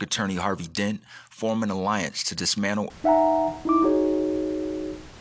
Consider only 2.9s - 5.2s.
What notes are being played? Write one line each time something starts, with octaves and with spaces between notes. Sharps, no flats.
D#4 E5 F#5 G#5 A#5
D#4 E4 D6
D#4 F#4 G#4 C#5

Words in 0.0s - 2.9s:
Attorney Harvey Dent form an alliance to dismantle